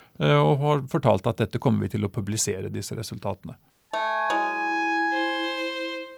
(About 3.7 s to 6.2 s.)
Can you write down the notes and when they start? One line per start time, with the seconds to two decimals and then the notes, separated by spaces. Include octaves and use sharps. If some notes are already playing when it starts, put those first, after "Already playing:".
3.93 A3 G#5
4.30 F#3 G#3 E4
5.13 C5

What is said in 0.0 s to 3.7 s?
Eh, og har fortalt at dette kommer vi til å publisere, disse resultatene.